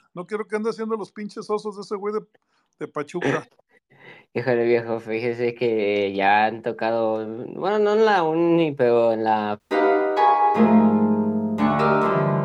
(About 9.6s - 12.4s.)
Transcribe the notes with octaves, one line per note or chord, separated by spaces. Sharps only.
D#4 G4 B4 D#5 F5 F#5
G#4 A#4 G#5 B5 C#6
G#2 F3 A3 F4 G#4 A#4
D2 D4 F#5 C#6
G4 A#4 D#5 D6 E6 F6
G2 D3 E3 F3